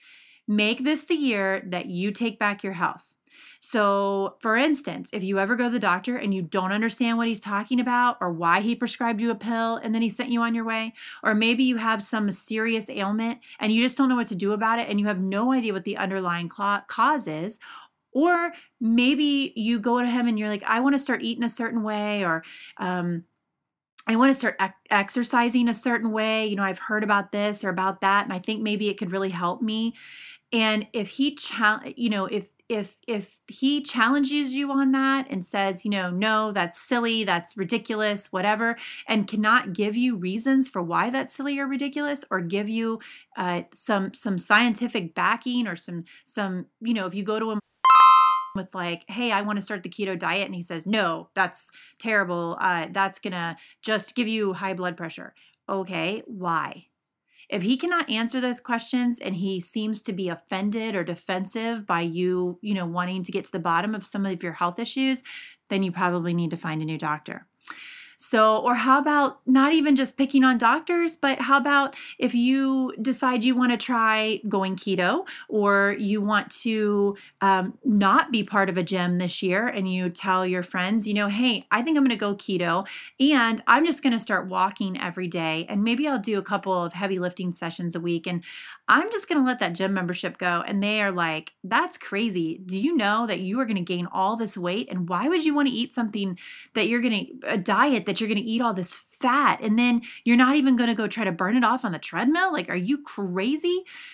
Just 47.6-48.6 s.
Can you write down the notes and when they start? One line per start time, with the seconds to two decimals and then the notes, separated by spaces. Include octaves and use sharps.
47.85 C6
47.90 E6
47.95 D#6
48.00 C6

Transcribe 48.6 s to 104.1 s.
with like hey i want to start the keto diet and he says no that's terrible uh, that's gonna just give you high blood pressure. Okay why if he cannot answer those questions and he seems to be offended or defensive by you, you know, wanting to get to the bottom of some of your health issues, then you probably need to find a new doctor. So, or how about not even just picking on doctors, but how about if you decide you want to try going keto or you want to um, not be part of a gym this year and you tell your friends, you know, hey, I think I'm going to go keto and I'm just going to start walking every day and maybe I'll do a couple of heavy lifting sessions a week and I'm just going to let that gym membership go. And they are like, that's crazy. Do you know that you are going to gain all this weight? And why would you want to eat something that you're going to, a diet that you're going to eat all this fat and then you're not even going to go try to burn it off on the treadmill? Like, are you crazy?